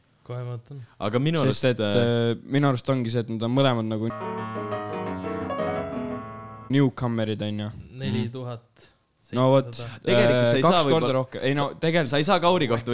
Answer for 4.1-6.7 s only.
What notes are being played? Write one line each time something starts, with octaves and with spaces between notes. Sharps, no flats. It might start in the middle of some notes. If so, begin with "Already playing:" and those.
Already playing: A2 D#5
F#3 A3
A2
G#3 D#4
G#2 D#5
D#3 F#3
F#2
D#3 A3 E4
G#1
C#5
F#2 E3 G#3 D#5
F#5
C#2 E5
B2 G#3
A2